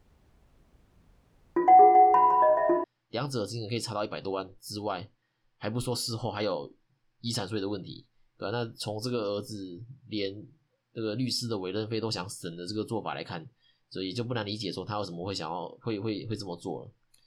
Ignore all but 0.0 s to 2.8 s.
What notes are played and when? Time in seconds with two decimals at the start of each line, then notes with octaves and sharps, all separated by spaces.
1.56 F4
1.68 F#5
1.79 G#4
1.95 F#5
2.14 B5
2.30 B5
2.42 D#5
2.57 E5
2.69 F4